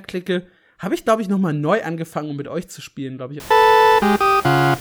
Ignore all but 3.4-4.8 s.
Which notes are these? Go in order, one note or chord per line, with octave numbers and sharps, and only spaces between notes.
A4 B4 A5
G#3 G4
G4 D#6
C#3 F4 F#5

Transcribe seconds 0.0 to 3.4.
Clique habe ich glaube ich noch mal neu angefangen, um mit euch zu spielen, glaube ich,